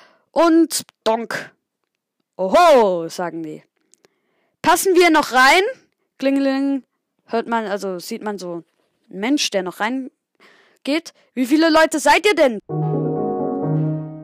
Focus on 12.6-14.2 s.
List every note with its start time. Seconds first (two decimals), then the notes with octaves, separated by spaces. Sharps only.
12.69 D#3 F#4
12.81 D#4 G#4
12.93 C#4 F#4 A#4
13.04 F#4 A#4
13.16 G#3 F#4
13.40 C#4
13.62 D#3 D#4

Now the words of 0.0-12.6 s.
und Donk. Oho, sagen die. Passen wir noch rein? Klingeling. Hört man, also sieht man so einen Mensch, der noch reingeht. Wie viele Leute seid ihr denn?